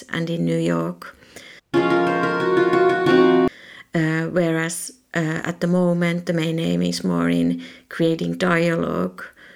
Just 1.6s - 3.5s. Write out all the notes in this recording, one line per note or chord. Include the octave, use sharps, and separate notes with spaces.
F3 G#3 C#4 F4
A#4
C5
A#4
F#4
F4
F#4
F#4
F3 C4 D#4 F#4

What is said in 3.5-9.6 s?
uh, whereas uh, at the moment the main aim is more in creating dialogue